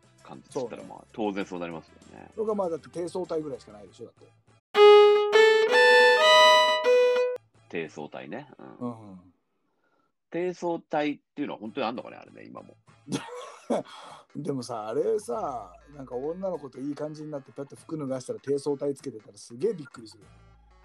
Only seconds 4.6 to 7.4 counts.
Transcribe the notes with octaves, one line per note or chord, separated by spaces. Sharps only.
G#4
A4
B4 A5
D#5 B5
B4